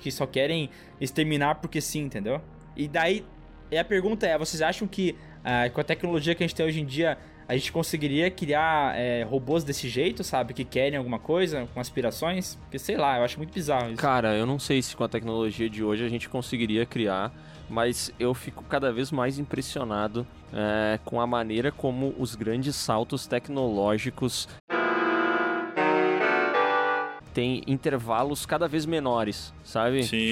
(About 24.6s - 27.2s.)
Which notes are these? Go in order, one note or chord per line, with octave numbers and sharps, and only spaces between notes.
B2 E3 F3 G#3 A#3 E4
D#3 F#3
F3 A3 B3 D4 F#4
D3 C#4 D4 G4 B4